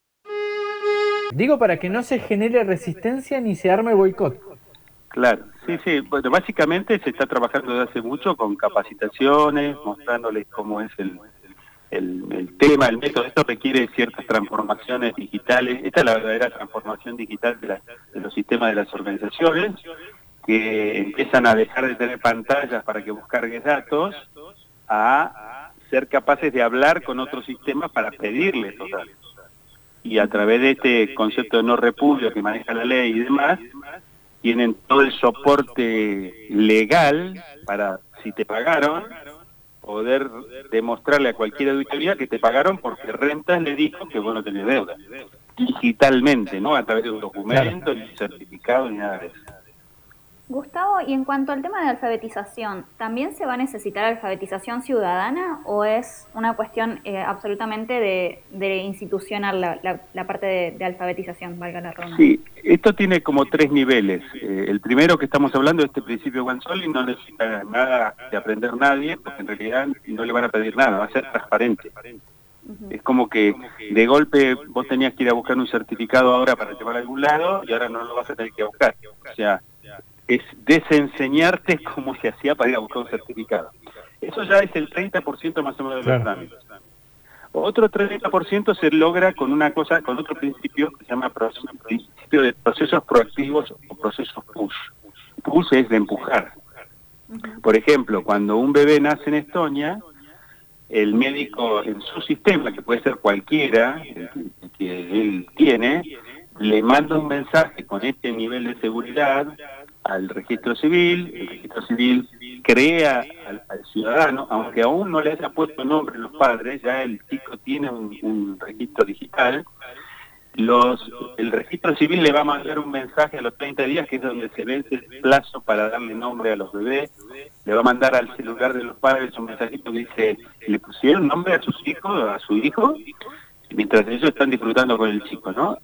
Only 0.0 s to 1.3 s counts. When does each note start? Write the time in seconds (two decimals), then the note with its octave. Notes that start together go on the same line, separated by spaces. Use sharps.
0.28 G#4
0.83 G#4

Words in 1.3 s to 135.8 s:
Digo, para que no se genere resistencia ni se arme boicot. Claro, sí, sí. Bueno, básicamente se está trabajando desde hace mucho con capacitaciones, mostrándoles cómo es el, el, tema, el método. Esto requiere ciertas transformaciones digitales. Esta es la verdadera transformación digital de, los sistemas de las organizaciones, que empiezan a dejar de tener pantallas para que vos cargues datos, a ser capaces de hablar con otros sistemas para pedirles esos datos. y a través de este concepto de no repudio que maneja la ley y demás, tienen todo el soporte legal para, si te pagaron, poder demostrarle a cualquier auditoría que te pagaron porque Rentas le dijo que vos no tenés deuda. Digitalmente, ¿no? A través de un documento, ni un certificado, ni nada de eso. Gustavo, y en cuanto al tema de alfabetización, ¿también se va a necesitar alfabetización ciudadana o es una cuestión eh, absolutamente de, institucional la, parte de, alfabetización, valga la ronda? Sí, esto tiene como tres niveles. Eh, el primero que estamos hablando de este principio y no necesita nada de aprender nadie, porque en realidad no le van a pedir nada, va a ser transparente. Es como que de golpe vos tenías que ir a buscar un certificado ahora para llevar a algún lado y ahora no lo vas a tener que buscar. O sea, es desenseñarte cómo se hacía para ir a buscar un certificado. Eso ya es el 30% más o menos de los trámites. Otro 30% se logra con una cosa, con otro principio que se llama principio de procesos proactivos o procesos push. Push es de empujar. Por ejemplo, cuando un bebé nace en Estonia, el médico en su sistema, que puede ser cualquiera que él tiene, le manda un mensaje con este nivel de seguridad al registro civil, el registro civil crea al, ciudadano, aunque aún no le haya puesto nombre a los padres, ya el chico tiene un, registro digital, los, el registro civil le va a mandar un mensaje a los 30 días, que es donde se vence el plazo para darle nombre a los bebés, le va a mandar al celular de los padres un mensajito que dice, ¿le pusieron nombre a sus hijos, a su hijo? Mientras ellos están disfrutando con el chico, ¿no?